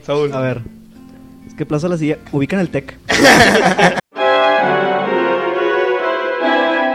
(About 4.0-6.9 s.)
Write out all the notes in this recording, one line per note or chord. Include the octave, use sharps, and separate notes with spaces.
D4 G4 C5 E5 G#5
D3 F#3 G3 C4 F#4 F#5
F4 F#4 G#4 A#4 C5
F#4 G#4 B4 C#5
E4 B4 C5
C4 D4 E4 B4 E5 G#5